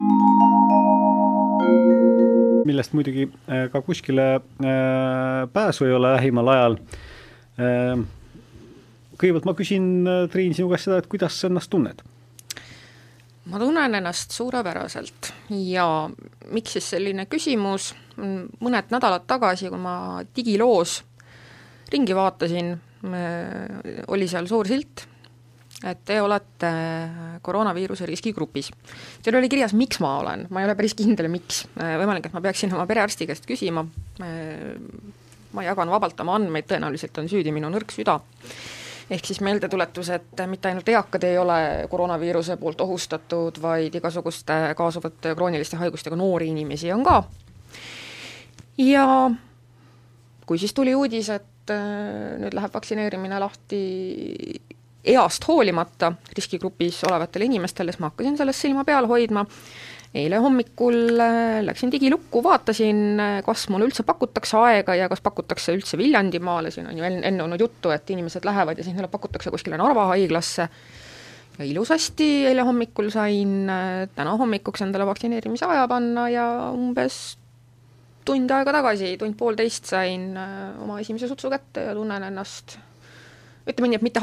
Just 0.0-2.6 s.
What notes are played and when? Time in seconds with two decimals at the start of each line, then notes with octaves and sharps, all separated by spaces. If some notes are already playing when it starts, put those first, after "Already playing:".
Already playing: G#3 C4 D#4 G#5
0.10 A#5
0.20 G#5
0.28 A#5
0.40 F5
0.70 D#5
1.60 A#3 F4 C5
1.90 A#4
2.19 A#4